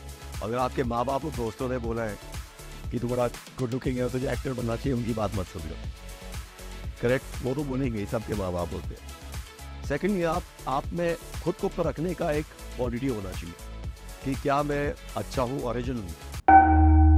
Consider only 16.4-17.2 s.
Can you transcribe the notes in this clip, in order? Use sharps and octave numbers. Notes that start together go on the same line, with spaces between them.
D#2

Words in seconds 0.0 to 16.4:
अगर आपके माँ बाप और दोस्तों ने बोला है कि तू बड़ा गुड लुकिंग है तुझे एक्टर बनना चाहिए उनकी बात मत सुन लो करेक्ट वो तो बोलेंगे सबके माँ बाप होते हैं। सेकेंडली आप आप में खुद को परखने का एक क्वालिटी होना चाहिए कि क्या मैं अच्छा हूँ ओरिजिनल हूँ।